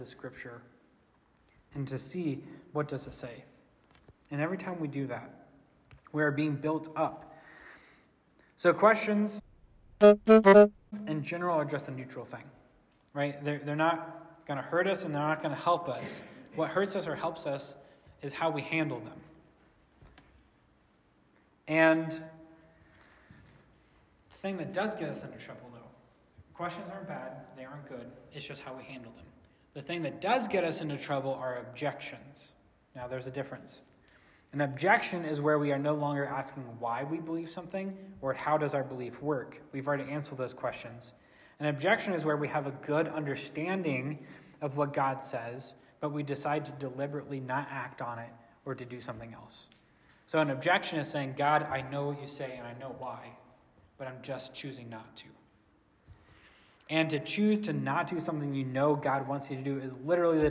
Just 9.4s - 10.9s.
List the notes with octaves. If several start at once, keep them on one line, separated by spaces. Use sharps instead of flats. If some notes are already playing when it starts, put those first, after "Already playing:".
G#3
A3
G3
G#3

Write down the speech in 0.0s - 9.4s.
the scripture and to see what does it say. And every time we do that, we are being built up. So questions